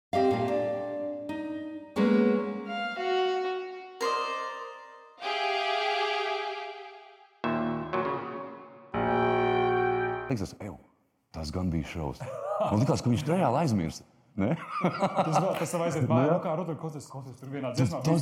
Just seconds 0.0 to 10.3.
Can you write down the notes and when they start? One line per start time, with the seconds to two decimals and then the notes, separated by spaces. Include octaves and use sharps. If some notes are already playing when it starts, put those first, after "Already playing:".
0.13 C4 G4 D#5 F5
0.31 A#2 A3
0.48 D4
1.29 D#4
1.96 F#3 G#3 A#3 B3 C#4
2.67 F5
2.98 F#4
4.01 A#4 C5 D5 D#5
5.22 G4 G#4 E5 F5 G5
7.44 D#2 A#2 E5
7.93 A#2 F#3
8.05 C#3
8.94 A#1 F#4 G5